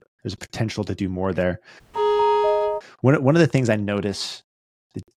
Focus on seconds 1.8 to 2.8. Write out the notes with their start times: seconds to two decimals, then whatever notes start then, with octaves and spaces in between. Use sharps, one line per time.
1.95 G#4 A#5
2.19 A#5
2.44 D#5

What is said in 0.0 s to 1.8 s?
there's a potential to do more there.